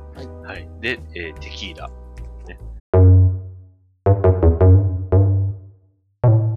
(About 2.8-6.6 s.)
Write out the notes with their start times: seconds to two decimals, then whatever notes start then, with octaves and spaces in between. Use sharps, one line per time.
2.94 F#2
4.06 G2
4.24 F#2
4.43 E2
4.61 F#2
4.75 G2
4.87 F#2
5.12 F#2
5.17 G2
6.24 B2
6.28 A2